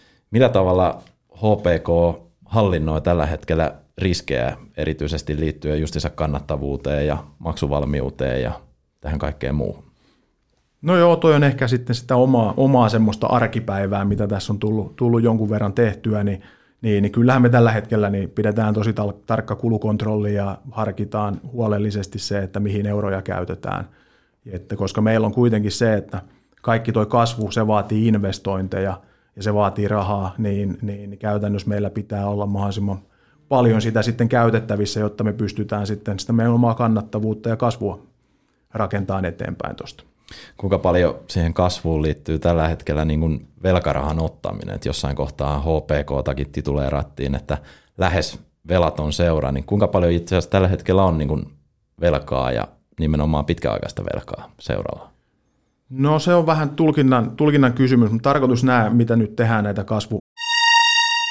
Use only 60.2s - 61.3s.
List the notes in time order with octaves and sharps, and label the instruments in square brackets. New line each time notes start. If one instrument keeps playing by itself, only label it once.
[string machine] A#5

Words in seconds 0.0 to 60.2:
millä tavalla HPK hallinnoi tällä hetkellä riskejä erityisesti liittyen justiinsa kannattavuuteen ja maksuvalmiuteen ja tähän kaikkeen muuhun? No joo, toi on ehkä sitten sitä omaa, omaa semmoista arkipäivää, mitä tässä on tullut, tullut jonkun verran tehtyä, niin, niin, niin kyllähän me tällä hetkellä niin pidetään tosi tarkka kulukontrolli ja harkitaan huolellisesti se, että mihin euroja käytetään. Että koska meillä on kuitenkin se, että kaikki tuo kasvu, se vaatii investointeja ja se vaatii rahaa, niin, niin käytännössä meillä pitää olla mahdollisimman paljon sitä sitten käytettävissä, jotta me pystytään sitten sitä meidän omaa kannattavuutta ja kasvua rakentamaan eteenpäin tuosta. Kuinka paljon siihen kasvuun liittyy tällä hetkellä niin kuin velkarahan ottaminen, että jossain kohtaa HPK-takin tituleerattiin, että lähes velaton seura, niin kuinka paljon itse asiassa tällä hetkellä on niin kuin velkaa ja nimenomaan pitkäaikaista velkaa seuralla? No se on vähän tulkinnan, tulkinnan kysymys, mutta tarkoitus nämä, mitä nyt tehdään näitä kasvu,